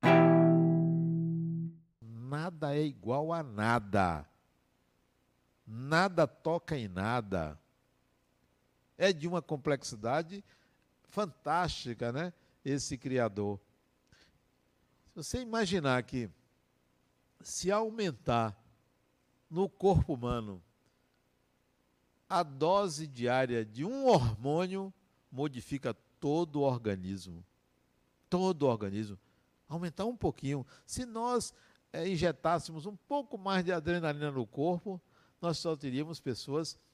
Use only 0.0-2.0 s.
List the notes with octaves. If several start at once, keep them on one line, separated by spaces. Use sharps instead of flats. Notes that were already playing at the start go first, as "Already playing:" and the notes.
B2 E3 E4 G4 E5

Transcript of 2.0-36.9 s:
Nada é igual a nada. Nada toca em nada. É de uma complexidade fantástica, né? Esse Criador. Se você imaginar que se aumentar no corpo humano a dose diária de um hormônio, modifica todo o organismo todo o organismo. Aumentar um pouquinho. Se nós é, injetássemos um pouco mais de adrenalina no corpo, nós só teríamos pessoas